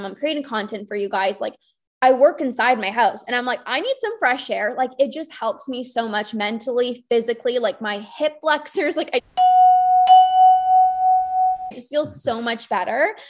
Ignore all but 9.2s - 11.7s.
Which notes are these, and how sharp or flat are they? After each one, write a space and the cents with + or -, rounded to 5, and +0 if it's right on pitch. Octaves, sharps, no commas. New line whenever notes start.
F#5 -10
F#5 +10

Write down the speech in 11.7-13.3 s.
just feel so much better.